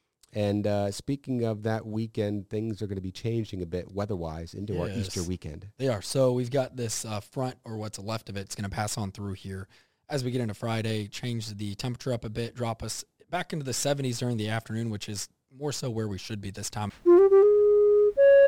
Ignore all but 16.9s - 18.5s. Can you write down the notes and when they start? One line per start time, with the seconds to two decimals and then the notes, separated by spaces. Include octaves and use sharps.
17.06 F4
17.18 G4
17.30 G4
17.42 G#4
18.17 C#5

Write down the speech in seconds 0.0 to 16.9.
And uh, speaking of that weekend, things are going to be changing a bit weather-wise into our Easter weekend. They are. So we've got this uh, front or what's left of it. It's going to pass on through here as we get into Friday, change the temperature up a bit, drop us back into the 70s during the afternoon, which is more so where we should be this time